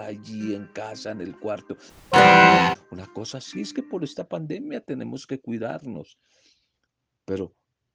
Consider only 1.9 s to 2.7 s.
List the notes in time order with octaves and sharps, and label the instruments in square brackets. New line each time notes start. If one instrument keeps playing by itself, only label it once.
[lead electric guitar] F2 [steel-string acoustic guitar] G#2 E3 G3 [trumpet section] B4 C5 [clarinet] F#5